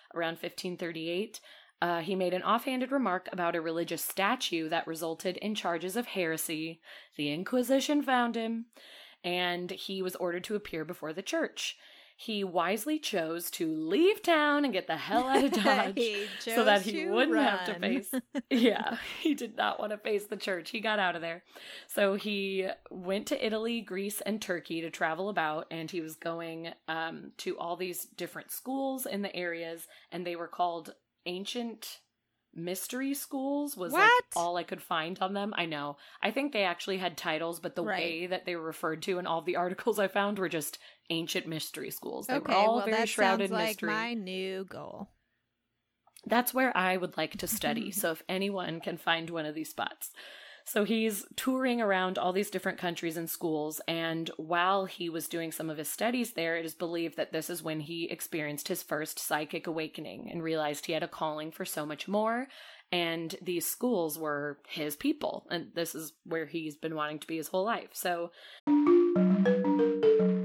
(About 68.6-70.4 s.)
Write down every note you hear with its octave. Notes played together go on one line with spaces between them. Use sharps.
D4
F4
F#3
G3
B4
D4
A#4
A4
F#3